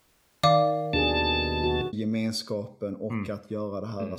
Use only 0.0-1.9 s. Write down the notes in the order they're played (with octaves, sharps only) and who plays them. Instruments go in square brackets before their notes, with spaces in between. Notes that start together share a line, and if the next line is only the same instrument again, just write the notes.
[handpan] D#3 [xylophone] D5 F5 D6
[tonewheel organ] D#2 B2 A5 [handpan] D4 G#4
[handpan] F#4